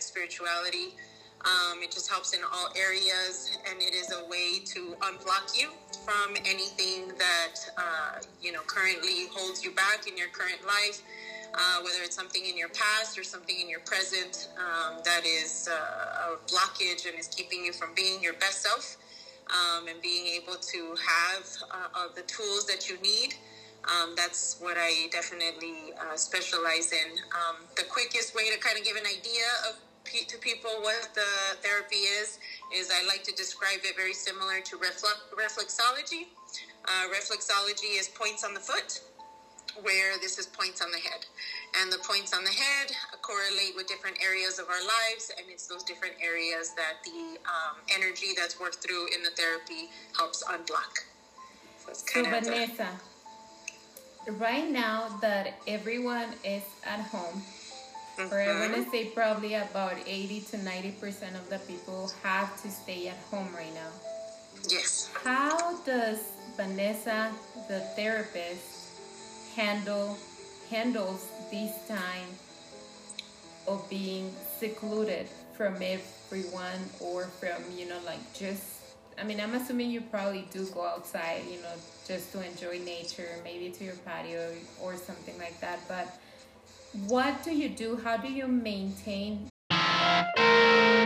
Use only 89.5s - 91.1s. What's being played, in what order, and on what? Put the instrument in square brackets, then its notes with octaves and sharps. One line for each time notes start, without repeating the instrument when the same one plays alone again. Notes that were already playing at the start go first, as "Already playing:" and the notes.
[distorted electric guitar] F3 E4
[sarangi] F5
[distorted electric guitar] A3 C5 [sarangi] A#4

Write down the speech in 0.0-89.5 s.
spirituality. Um, it just helps in all areas, and it is a way to unblock you from anything that uh, you know currently holds you back in your current life. Uh, whether it's something in your past or something in your present um, that is uh, a blockage and is keeping you from being your best self um, and being able to have uh, the tools that you need. Um, that's what I definitely uh, specialize in. Um, the quickest way to kind of give an idea of to people what the therapy is is I like to describe it very similar to reflexology. Uh, reflexology is points on the foot where this is points on the head. And the points on the head correlate with different areas of our lives, and it's those different areas that the um, energy that's worked through in the therapy helps unblock. So, so Vanessa, the... right now that everyone is at home, mm-hmm. or I want to mm-hmm. say probably about 80 to 90% of the people have to stay at home right now. Yes. How does Vanessa, the therapist, handle handles this time of being secluded from everyone or from you know like just i mean i'm assuming you probably do go outside you know just to enjoy nature maybe to your patio or something like that but what do you do? How do you maintain